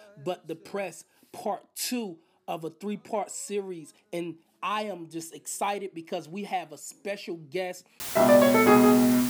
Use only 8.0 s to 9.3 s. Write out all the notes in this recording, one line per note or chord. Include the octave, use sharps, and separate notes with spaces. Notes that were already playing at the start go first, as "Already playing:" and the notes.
C#2 B2 E5
D5
C#5
A4
C#2 B2 G#4
G#4